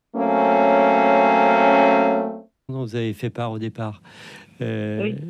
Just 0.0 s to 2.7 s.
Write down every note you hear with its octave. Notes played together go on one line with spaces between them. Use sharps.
F#3 A3 A#3 C4 C#4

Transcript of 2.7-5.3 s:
dont vous avez fait part au départ. Euh,